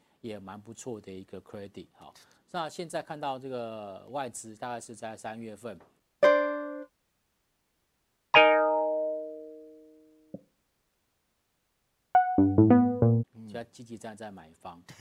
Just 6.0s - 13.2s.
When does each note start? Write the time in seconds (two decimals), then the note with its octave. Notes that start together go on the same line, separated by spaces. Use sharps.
6.23 D4 C5 D5
8.34 D#4 A#4 D#5 G#5 A#5
12.15 F#5
12.38 G2
12.58 A2
12.70 B3
13.02 A#2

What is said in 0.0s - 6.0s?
也蛮不错的一个 credit 好。那现在看到这个外资大概是在三月份，